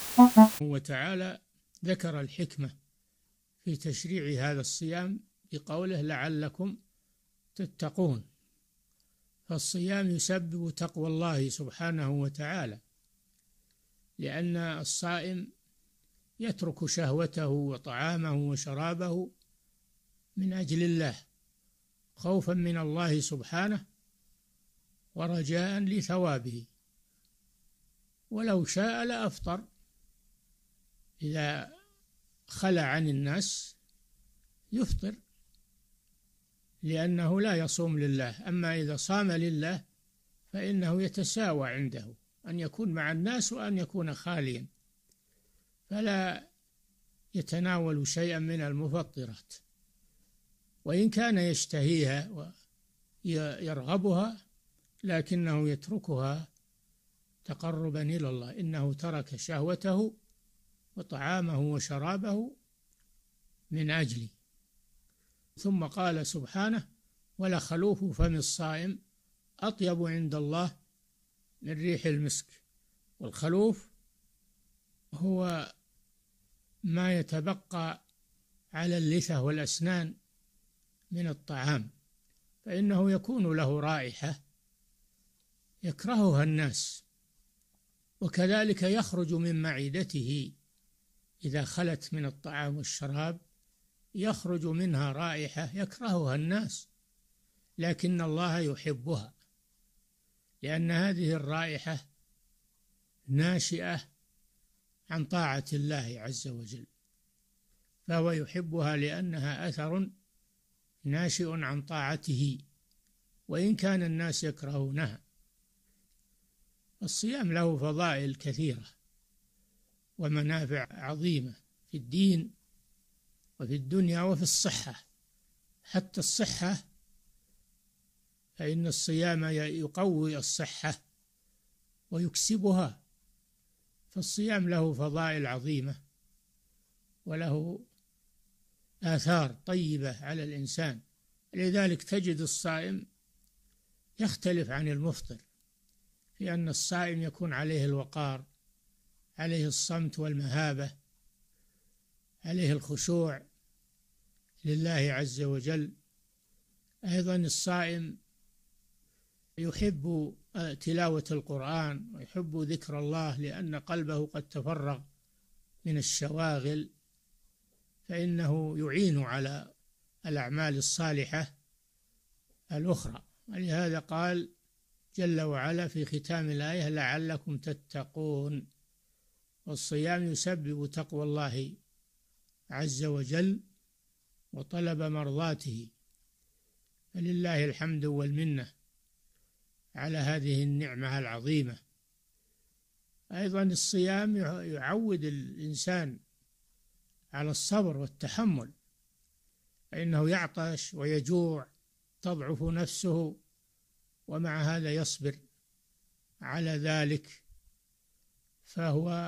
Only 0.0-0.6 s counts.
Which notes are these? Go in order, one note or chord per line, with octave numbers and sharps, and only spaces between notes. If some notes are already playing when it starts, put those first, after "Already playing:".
B3
A3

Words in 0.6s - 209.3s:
وتعالى ذكر الحكمة في تشريع هذا الصيام بقوله لعلكم تتقون. فالصيام يسبب تقوى الله سبحانه وتعالى لأن الصائم يترك شهوته وطعامه وشرابه من أجل الله خوفا من الله سبحانه ورجاء لثوابه. ولو شاء لأفطر إذا خلى عن الناس يفطر لأنه لا يصوم لله. أما إذا صام لله فإنه يتساوى عنده أن يكون مع الناس وأن يكون خاليا. فلا يتناول شيئا من المفطرات. وإن كان يشتهيها ويرغبها لكنه يتركها تقربا إلى الله. إنه ترك شهوته وطعامه وشرابه من أجلي. ثم قال سبحانه ولخلوف فم الصائم أطيب عند الله من ريح المسك. والخلوف هو ما يتبقى على اللثة والأسنان من الطعام فإنه يكون له رائحة يكرهها الناس وكذلك يخرج من معدته إذا خلت من الطعام والشراب يخرج منها رائحة يكرهها الناس لكن الله يحبها لأن هذه الرائحة ناشئة عن طاعة الله عز وجل فهو يحبها لأنها أثر ناشئ عن طاعته وإن كان الناس يكرهونها الصيام له فضائل كثيرة. ومنافع عظيمة في الدين وفي الدنيا وفي الصحة. حتى الصحة فإن الصيام يقوي الصحة ويكسبها. فالصيام له فضائل عظيمة وله آثار طيبة على الإنسان. لذلك تجد الصائم يختلف عن المفطر في أن الصائم يكون عليه الوقار عليه الصمت والمهابة عليه الخشوع لله عز وجل. أيضا الصائم يحب تلاوة القرآن ويحب ذكر الله لأن قلبه قد تفرغ من الشواغل فإنه يعين على الأعمال الصالحة الأخرى. ولهذا قال جل وعلا في ختام الآية لعلكم تتقون والصيام يسبب تقوى الله عز وجل وطلب مرضاته. فلله الحمد والمنة على هذه النعمة العظيمة. أيضا الصيام يعود الإنسان على الصبر والتحمل فإنه يعطش ويجوع تضعف نفسه ومع هذا يصبر. على ذلك فهو